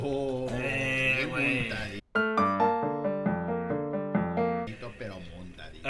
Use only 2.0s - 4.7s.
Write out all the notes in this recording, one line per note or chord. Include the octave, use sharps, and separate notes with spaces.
A3 F6
G2 D6
A#3 A5
D3
G3
F2
A#3
D3
G3
F2
A#3